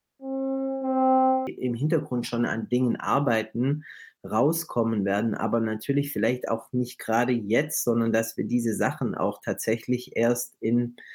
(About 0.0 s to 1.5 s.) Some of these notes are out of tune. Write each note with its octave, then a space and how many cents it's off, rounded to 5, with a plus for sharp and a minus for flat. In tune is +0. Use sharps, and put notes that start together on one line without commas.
C4 +40
C4 -5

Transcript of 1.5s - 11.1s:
im Hintergrund schon an Dingen arbeiten, rauskommen werden, aber natürlich vielleicht auch nicht gerade jetzt, sondern dass wir diese Sachen auch tatsächlich erst in